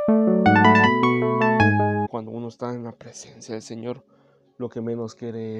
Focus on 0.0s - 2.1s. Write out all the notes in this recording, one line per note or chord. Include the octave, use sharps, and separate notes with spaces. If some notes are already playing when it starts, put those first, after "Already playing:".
Already playing: D5
A3
F#3
G#2 F#5
A5
A3 B5
A5
B2 B5
B2 C#6
A3
A3 A5
G#2 G#5
G#3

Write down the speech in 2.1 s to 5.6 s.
cuando uno está en la presencia del Señor, lo que menos quiere